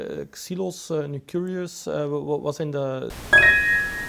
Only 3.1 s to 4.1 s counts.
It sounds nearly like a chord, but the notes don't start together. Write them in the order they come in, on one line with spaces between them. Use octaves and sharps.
G#6 D#7 A#6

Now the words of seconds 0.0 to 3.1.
Xilos, uh, nu Curious, wat, wat zijn de...